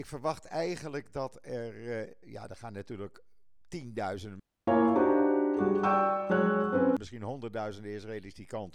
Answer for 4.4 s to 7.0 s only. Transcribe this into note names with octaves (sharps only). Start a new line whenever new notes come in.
A#3 E4 F4 C#5 G#5
D4 D#4 F#4 G4 C5
G3 F#4 G#4
D5 G5 C#6 E6
F#3 G#3 C#5 F#6
C4 C#4 B4 G#5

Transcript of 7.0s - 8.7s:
misschien honderdduizenden Israëli's die kant